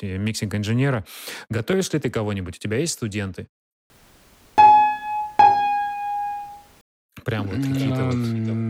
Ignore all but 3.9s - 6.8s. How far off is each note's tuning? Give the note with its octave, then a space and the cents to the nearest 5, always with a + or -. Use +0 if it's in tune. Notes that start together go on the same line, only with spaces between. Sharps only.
G#5 +25
G#5 -25